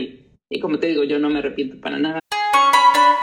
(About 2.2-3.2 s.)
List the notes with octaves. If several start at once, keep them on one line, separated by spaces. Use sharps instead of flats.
G#4
C#4 C#6
C#4 B5
D4 B5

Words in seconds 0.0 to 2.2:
Y, y como te digo, yo no me arrepiento para nada.